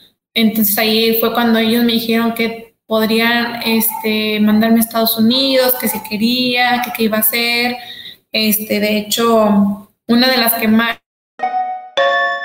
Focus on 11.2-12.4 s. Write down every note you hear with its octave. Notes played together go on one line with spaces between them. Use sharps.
D#5 F#5
C#5 F5 C#6 A6 A#6